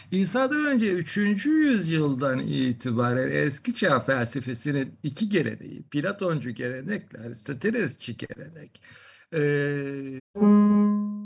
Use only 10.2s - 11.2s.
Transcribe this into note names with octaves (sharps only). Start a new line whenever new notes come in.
G#3